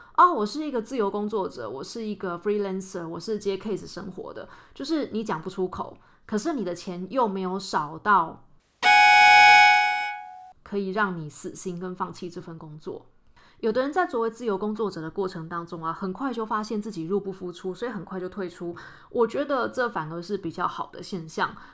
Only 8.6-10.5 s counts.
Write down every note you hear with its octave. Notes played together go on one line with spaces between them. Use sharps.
F#5 G#5